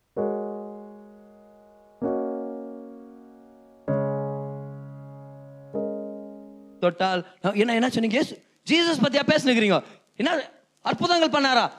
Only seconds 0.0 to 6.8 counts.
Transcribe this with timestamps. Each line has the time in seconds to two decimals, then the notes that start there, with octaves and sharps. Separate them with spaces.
0.16 G#3 F#4 A#4 C#5
2.02 A#3 C#4 F#4 D#5
3.88 C#3 G#3 C#4
5.74 G#3 C#4 A#4 D#5